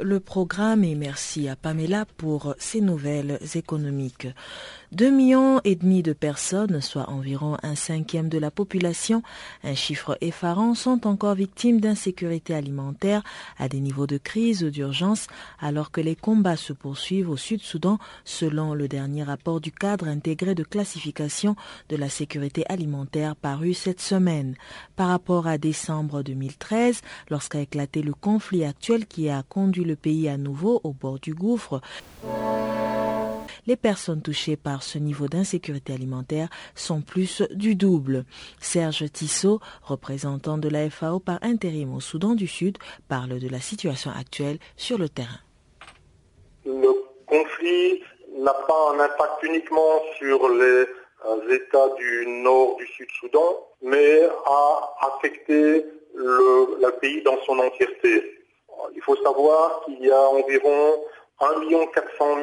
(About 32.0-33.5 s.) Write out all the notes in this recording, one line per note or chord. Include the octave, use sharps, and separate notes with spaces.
B2 A3 D4 A4 C#5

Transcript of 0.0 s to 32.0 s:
le programme et merci à Pamela pour ces nouvelles économiques. Deux millions et demi de personnes, soit environ un cinquième de la population, un chiffre effarant, sont encore victimes d'insécurité alimentaire à des niveaux de crise ou d'urgence, alors que les combats se poursuivent au Sud-Soudan, selon le dernier rapport du cadre intégré de classification de la sécurité alimentaire paru cette semaine. Par rapport à décembre 2013, lorsqu'a éclaté le conflit actuel qui a conduit le pays à nouveau au bord du gouffre,